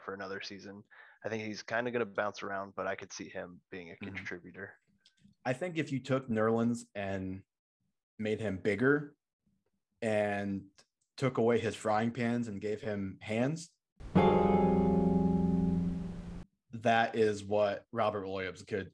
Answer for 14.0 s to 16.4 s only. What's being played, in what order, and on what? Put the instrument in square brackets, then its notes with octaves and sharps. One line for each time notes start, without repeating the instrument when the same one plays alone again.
[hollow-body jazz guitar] F2 F#3 G3 G#4 A4 F5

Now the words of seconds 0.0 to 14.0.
for another season. I think he's kind of going to bounce around, but I could see him being a Mhm. contributor. I think if you took Nerlens and made him bigger and took away his frying pans and gave him hands,